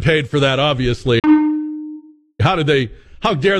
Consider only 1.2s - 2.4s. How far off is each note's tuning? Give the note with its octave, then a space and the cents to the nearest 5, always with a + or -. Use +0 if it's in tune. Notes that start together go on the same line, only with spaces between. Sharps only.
D#4 -35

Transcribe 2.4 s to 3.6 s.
How did they, how dare